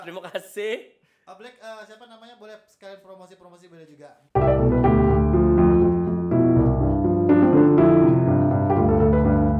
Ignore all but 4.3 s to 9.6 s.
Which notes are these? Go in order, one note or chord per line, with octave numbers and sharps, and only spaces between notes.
C2 G4
E5
D5
B2 A4
B4
D2 G4
D2
F3
F2
F2
F2
B2 E4
C2
G2
F3
F3 D4
C4
D3 D4
F2 E4
C3
G2
G2
G4
D2 F4
A4
D2 A4
B4
G2 B4